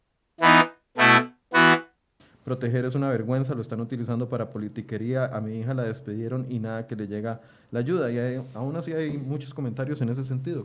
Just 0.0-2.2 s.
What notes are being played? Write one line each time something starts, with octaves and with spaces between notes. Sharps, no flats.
E3 B3 D#4
B2 A3 E4
E3 B3 F#4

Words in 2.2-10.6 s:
Proteger es una vergüenza, lo están utilizando para politiquería. A mi hija la despidieron y nada que le llega la ayuda. Y aún así hay muchos comentarios en ese sentido.